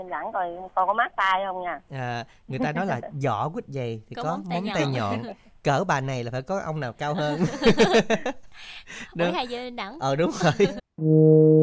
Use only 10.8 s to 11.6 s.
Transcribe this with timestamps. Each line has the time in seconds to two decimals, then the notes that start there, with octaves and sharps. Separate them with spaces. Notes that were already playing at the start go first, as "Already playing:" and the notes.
11.01 D#3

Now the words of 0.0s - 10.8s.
Minh Đẳng coi con có mát tay không nha? À, người ta nói là vỏ quýt dày thì Có có, móng tay móng tay nhọn. cỡ bà này là phải có ông nào cao hơn. Được. hai giờ đẳng. Ờ đúng rồi.